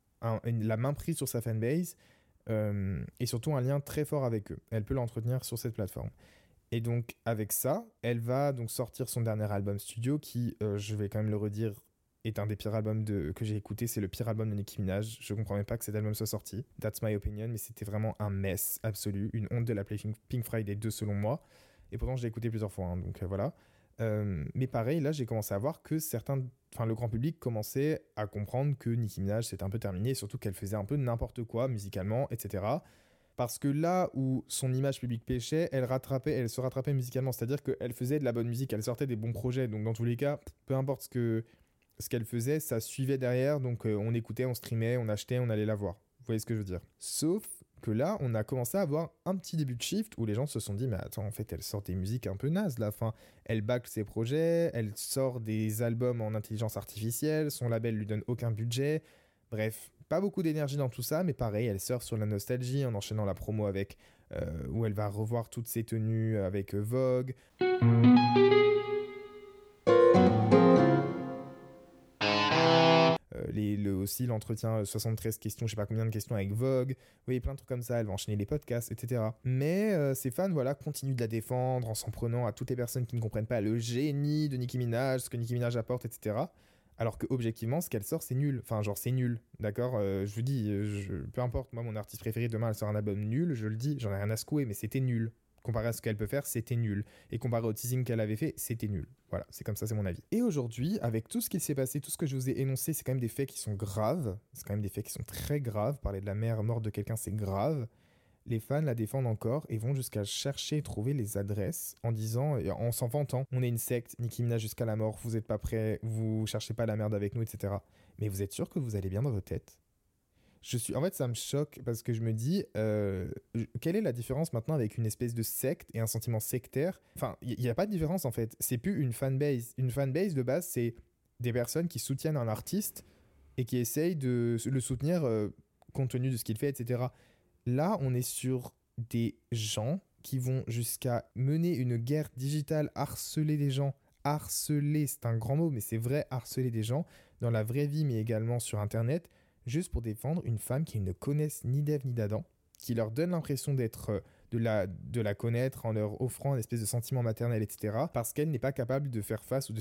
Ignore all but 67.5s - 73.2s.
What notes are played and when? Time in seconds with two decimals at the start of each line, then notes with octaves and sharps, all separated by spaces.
67.61 F#4
67.82 A#2
68.04 B3
68.16 G#5
68.36 G4
68.51 G#4
69.87 F4 A#4 B4 C#5
70.14 F#2 F#3 B3 F#4
70.26 A2
70.51 F3 C4 G#4 A#4 A5
70.76 C#3 E4 F4
72.22 G#2 D3
72.51 C3 E3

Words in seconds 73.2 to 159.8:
euh, aussi l'entretien 73 questions, je sais pas combien de questions avec Vogue, voyez plein de trucs comme ça, elle va enchaîner les podcasts, etc. Mais ses fans, voilà, continuent de la défendre en s'en prenant à toutes les personnes qui ne comprennent pas le génie de Nicki Minaj, ce que Nicki Minaj apporte, etc. Alors que objectivement, ce qu'elle sort, c'est nul. Enfin, genre, c'est nul. D'accord Je vous dis, peu importe, moi, mon artiste préféré, demain, elle sort un album nul, je le dis, j'en ai rien à secouer, mais c'était nul comparé à ce qu'elle peut faire, c'était nul. Et comparé au teasing qu'elle avait fait, c'était nul. Voilà, c'est comme ça, c'est mon avis. Et aujourd'hui, avec tout ce qui s'est passé, tout ce que je vous ai énoncé, c'est quand même des faits qui sont graves. C'est quand même des faits qui sont très graves. Parler de la mère morte de quelqu'un, c'est grave. Les fans la défendent encore et vont jusqu'à chercher et trouver les adresses en disant, en s'en vantant, on est une secte, Nicki jusqu'à la mort, vous n'êtes pas prêts, vous cherchez pas la merde avec nous, etc. Mais vous êtes sûr que vous allez bien dans votre tête je suis, en fait, ça me choque parce que je me dis, euh, quelle est la différence maintenant avec une espèce de secte et un sentiment sectaire? Enfin, il n'y a pas de différence en fait. C'est plus une fanbase. Une fanbase de base, c'est des personnes qui soutiennent un artiste et qui essayent de le soutenir euh, compte tenu de ce qu'il fait, etc. Là, on est sur des gens qui vont jusqu'à mener une guerre digitale, harceler des gens. Harceler, c'est un grand mot, mais c'est vrai, harceler des gens dans la vraie vie, mais également sur Internet juste pour défendre une femme qu'ils ne connaissent ni d'Ève ni d'Adam, qui leur donne l'impression d'être euh, de la, de la connaître en leur offrant une espèce de sentiment maternel, etc., parce qu'elle n'est pas capable de faire face ou de